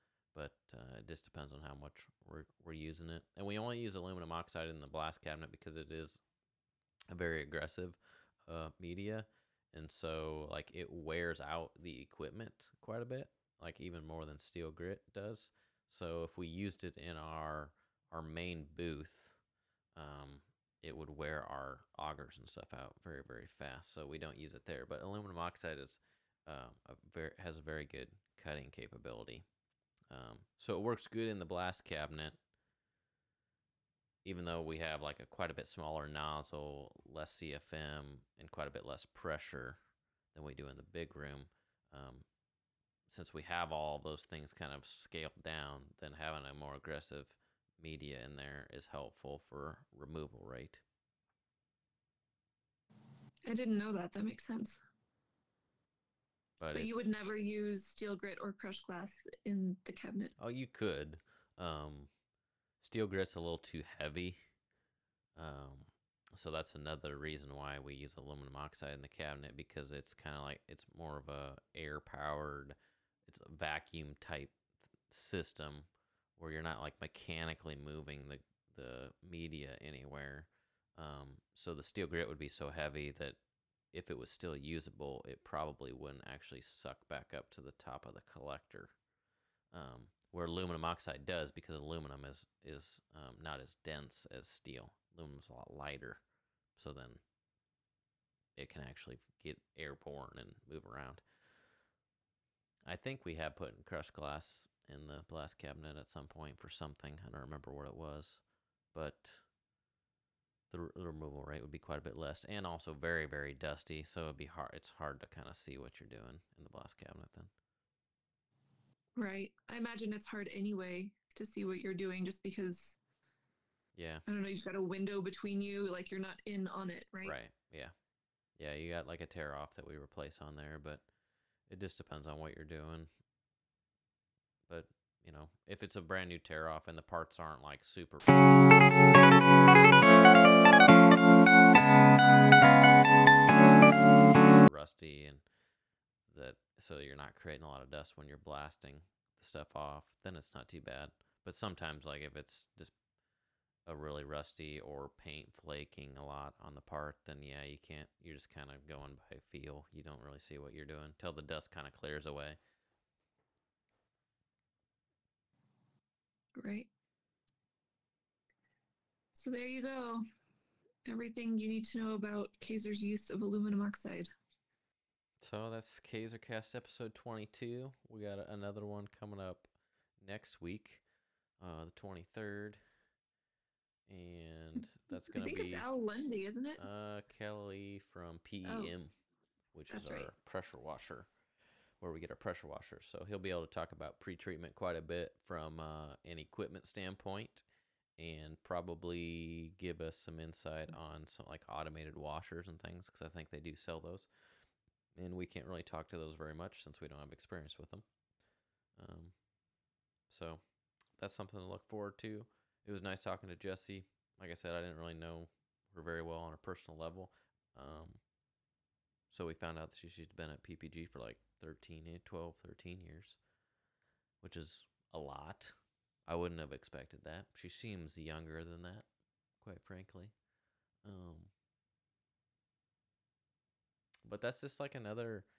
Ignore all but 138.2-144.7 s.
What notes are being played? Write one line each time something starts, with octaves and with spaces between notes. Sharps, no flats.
C#3 F#3 C#4
A4
G#4
A4
C#3 F#3 C#4 C#5
B4
A4
B4
F#4
G#4
A4
B4
F3 A3 C#4 C#5
F#5
F5
D5
A5
G#5
F#5
F3 A3 C#4 F5
D5
F5
F#5
C#3 G#3 B3 A5
F#5
F#5
C#3 G#3 B3 F5
F#5
A5
A5
D3 F#3 A3 C#4 G#5
D5
F5
D3 F#3 A3 C#4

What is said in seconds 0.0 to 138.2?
but uh, it just depends on how much we're, we're using it. And we only use aluminum oxide in the blast cabinet because it is a very aggressive uh, media. And so, like, it wears out the equipment quite a bit, like, even more than steel grit does. So, if we used it in our our main booth, um, it would wear our augers and stuff out very, very fast. So, we don't use it there. But aluminum oxide is um, a very, has a very good cutting capability. Um, so it works good in the blast cabinet, even though we have like a quite a bit smaller nozzle, less CFM, and quite a bit less pressure than we do in the big room. Um, since we have all those things kind of scaled down, then having a more aggressive media in there is helpful for removal rate. I didn't know that. That makes sense. But so you would never use steel grit or crushed glass in the cabinet. Oh, you could. Um, steel grit's a little too heavy. Um, so that's another reason why we use aluminum oxide in the cabinet because it's kind of like it's more of a air powered, it's a vacuum type system where you're not like mechanically moving the the media anywhere. Um, so the steel grit would be so heavy that if it was still usable, it probably wouldn't actually suck back up to the top of the collector. Um, where aluminum oxide does because aluminum is is um, not as dense as steel. Aluminum's a lot lighter, so then it can actually get airborne and move around. I think we have put crushed glass in the blast cabinet at some point for something. I don't remember what it was, but the, the removal rate would be quite a bit less, and also very very dusty. So it'd be hard. It's hard to kind of see what you're doing in the blast cabinet then. Right. I imagine it's hard anyway to see what you're doing just because Yeah. I don't know, you've got a window between you, like you're not in on it, right? Right. Yeah. Yeah, you got like a tear off that we replace on there, but it just depends on what you're doing. But, you know, if it's a brand new tear off and the parts aren't like super